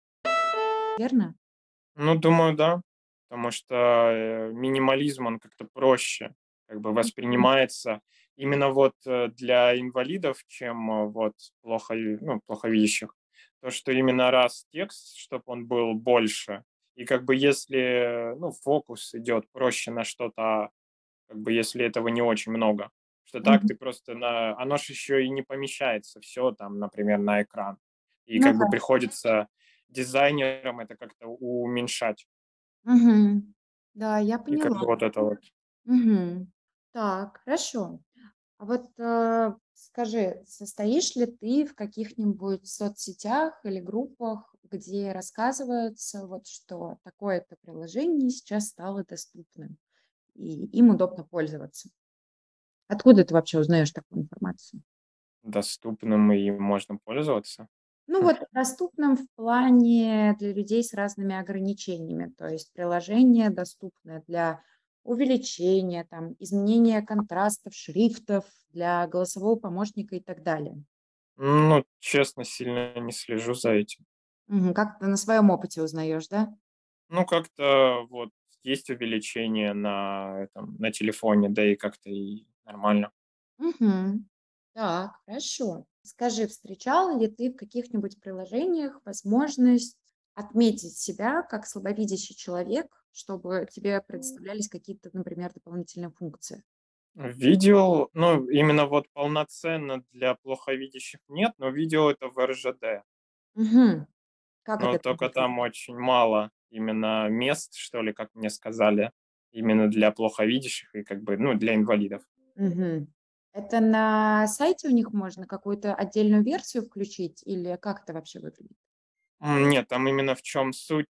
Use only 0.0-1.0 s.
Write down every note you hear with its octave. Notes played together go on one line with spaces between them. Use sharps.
E5
A4